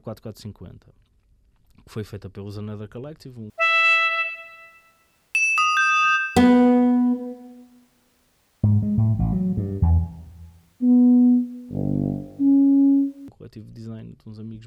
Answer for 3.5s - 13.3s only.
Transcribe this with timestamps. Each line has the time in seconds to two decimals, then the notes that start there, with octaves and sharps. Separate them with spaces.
3.58 E5
5.35 E7
5.58 D#6
5.77 G6
6.36 B3
8.63 G#2
8.82 G#3
8.97 A2
9.19 A1
9.33 F#3
9.57 G2
9.82 E2
10.81 B3
11.71 G1
12.40 C#4